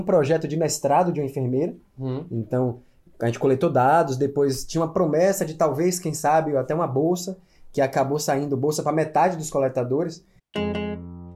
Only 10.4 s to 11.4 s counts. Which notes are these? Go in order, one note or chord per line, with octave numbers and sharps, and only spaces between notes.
F2 G#3
G#3